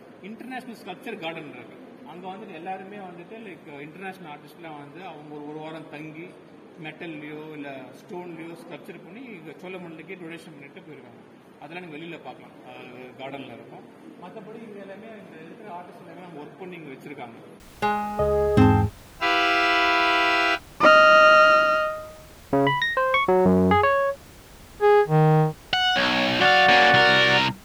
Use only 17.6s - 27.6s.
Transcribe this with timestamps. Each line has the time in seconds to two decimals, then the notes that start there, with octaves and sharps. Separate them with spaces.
17.82 G#3
18.19 C#2 G#4 D#5
18.57 E2 G#2 C4 A5
19.21 E4 G4 B4 F5 E6
20.81 D#5 F6
22.53 C#3
22.67 B5
22.82 A#6
22.97 C5
23.14 C#6
23.28 F#3
23.46 F#2
23.71 G#4
23.83 C#5
24.82 G#4
25.07 D#3
25.73 F#5
25.96 B1 C#5
26.41 F#2 F#4 D5 F5 F#5
26.69 A#3 C#4
26.94 C2 A#4